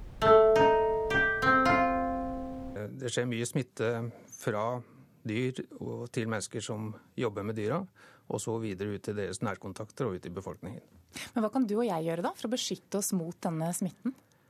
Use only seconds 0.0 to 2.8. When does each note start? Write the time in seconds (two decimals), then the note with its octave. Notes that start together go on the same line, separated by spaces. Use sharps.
0.22 A3
0.56 D#4
1.10 G4
1.42 C4
1.65 F4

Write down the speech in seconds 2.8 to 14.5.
det, skjer, mye smitte fra dyr og til mennesker som jobber med dyra, og så videre ut til deres nærkontakter og ut i befolkningen. Men Hva kan du og jeg gjøre da for å beskytte oss mot denne smitten?